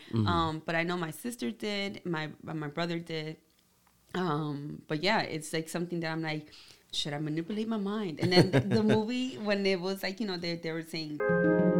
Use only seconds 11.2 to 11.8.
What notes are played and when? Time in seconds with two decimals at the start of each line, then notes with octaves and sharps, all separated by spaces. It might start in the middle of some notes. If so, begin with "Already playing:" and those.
Already playing: G#4 C5
11.29 F3
11.44 D#4
11.59 F#3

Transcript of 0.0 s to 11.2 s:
Mm-hmm. Um, but I know my sister did. My my brother did. Um, but yeah, it's like something that I'm like, should I manipulate my mind? And then the, the movie when it was like, you know, they they were saying